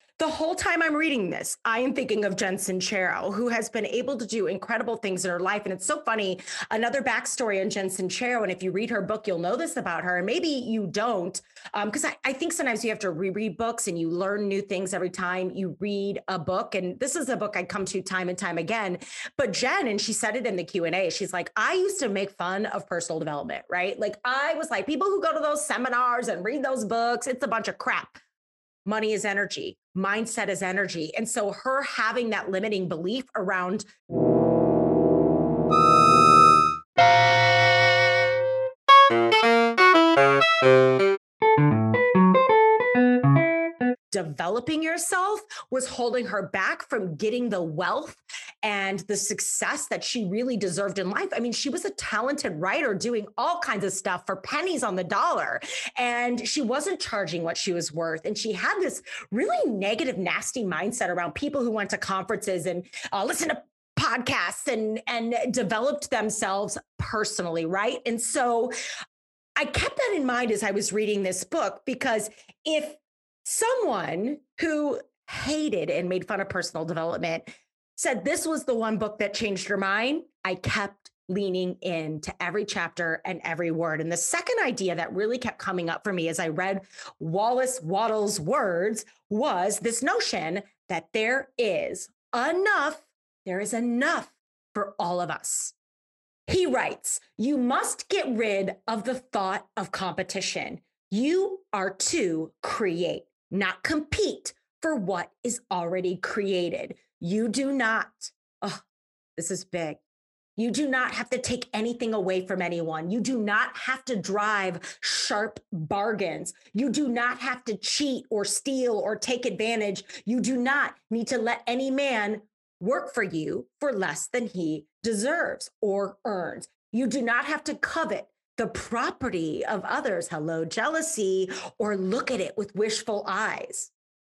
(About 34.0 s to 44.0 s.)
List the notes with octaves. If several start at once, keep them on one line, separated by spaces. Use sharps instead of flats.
D#2 B2 E3
D#6 E6
F#4 C5 F5 A#5
C#5
A#2
A4
A#3
F#4
E4
C#3
E5
C3
G3
A4
D3
A2
B4
F#3
C5
A4
B4
B3
C#3
E4
B3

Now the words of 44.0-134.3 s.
developing yourself was holding her back from getting the wealth and the success that she really deserved in life. I mean, she was a talented writer doing all kinds of stuff for pennies on the dollar, and she wasn't charging what she was worth. And she had this really negative, nasty mindset around people who went to conferences and uh, listen to podcasts and and developed themselves personally, right? And so I kept that in mind as I was reading this book because if someone who hated and made fun of personal development said this was the one book that changed her mind, I kept leaning into every chapter and every word. And the second idea that really kept coming up for me as I read Wallace Wattles' words was this notion that there is enough there is enough for all of us. He writes, You must get rid of the thought of competition. You are to create, not compete for what is already created. You do not, oh, this is big. You do not have to take anything away from anyone. You do not have to drive sharp bargains. You do not have to cheat or steal or take advantage. You do not need to let any man work for you for less than he deserves or earns. You do not have to covet the property of others, hello, jealousy, or look at it with wishful eyes.